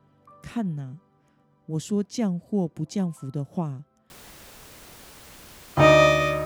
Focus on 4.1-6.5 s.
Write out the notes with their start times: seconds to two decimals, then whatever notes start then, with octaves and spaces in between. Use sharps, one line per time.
5.77 D2 D#4 D5 D#5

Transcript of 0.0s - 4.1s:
看哪，我说降祸不降福的话，